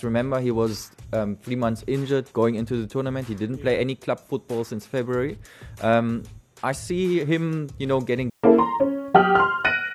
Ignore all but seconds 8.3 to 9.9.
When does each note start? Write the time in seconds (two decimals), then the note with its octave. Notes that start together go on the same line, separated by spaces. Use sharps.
8.43 A#3 C#4 E4 G#4 A4
8.58 A#5 C6
8.80 C#4
9.14 F#3 G4 D#6 F6 F#7
9.35 C6 F6
9.65 F#6 A#6 D7 D#7 F#7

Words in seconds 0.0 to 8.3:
remember he was um, three months injured going into the tournament. He didn't play any club football since February. Um, I see him, you know, getting